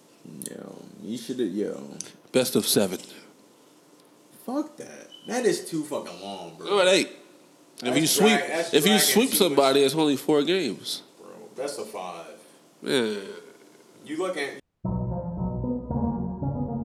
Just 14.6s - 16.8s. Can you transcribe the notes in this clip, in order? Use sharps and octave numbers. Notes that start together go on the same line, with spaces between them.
B1 B2 F#3
F3
B1 B2 F#3
B3
F1 D#2 C#3 A#3
G#3
A#3
F#3
F1 D#2 C#3 C#4
B3
A#3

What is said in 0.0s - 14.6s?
Yo, you should have. Yo, Best of seven. fuck that. That is too fucking long, bro. Ain't. If you sweep, drag- if you sweep somebody, it's only four games. Bro, best of five. Man, You looking?